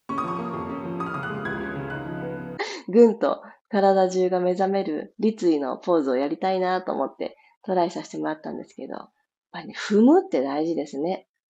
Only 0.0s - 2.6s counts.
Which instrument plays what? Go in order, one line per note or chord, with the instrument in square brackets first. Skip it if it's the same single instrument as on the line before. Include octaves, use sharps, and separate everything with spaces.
[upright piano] C#4 C#6
D#6
F3 C#6
A#3
F2
C#4
F3
C#4 D#6
F6
C#3 D#6
F#6
G#3
C#2 G#6
C#4
C#3
D#4 F#6
F3
B3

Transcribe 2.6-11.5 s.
ぐんと体中が目覚める立位のポーズをやりたいなと思ってトライさせてもらったんですけど、やっぱりね、踏むって大事ですね。